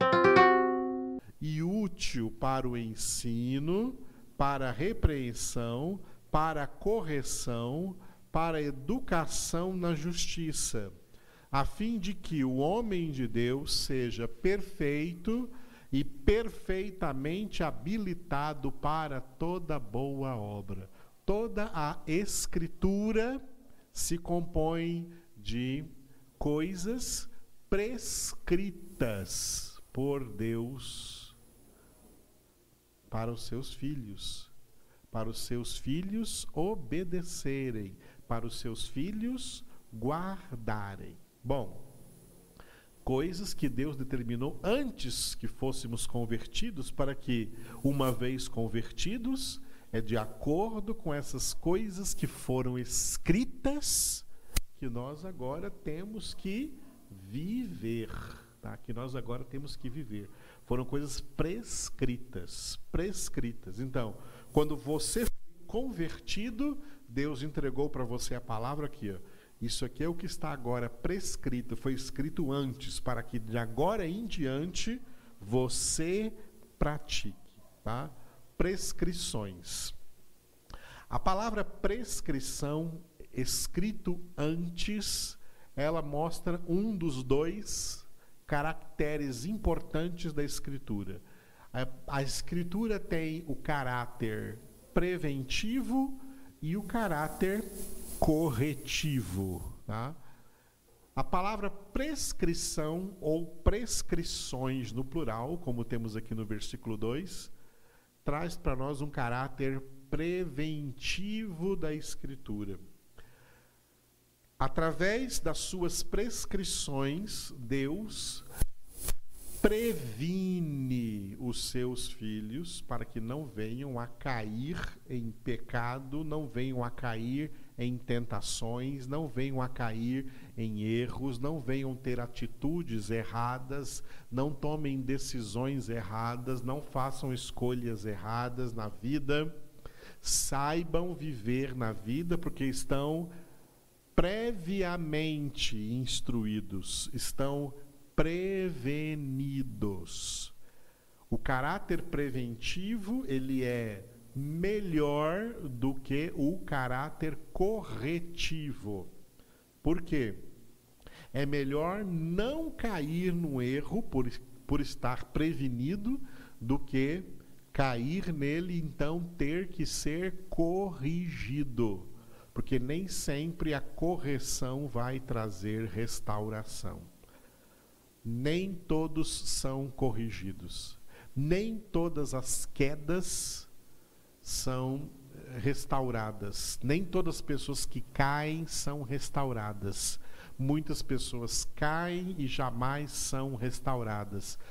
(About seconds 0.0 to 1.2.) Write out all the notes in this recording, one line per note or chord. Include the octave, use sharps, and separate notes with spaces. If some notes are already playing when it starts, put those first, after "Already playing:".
C4
F4
G4
F#4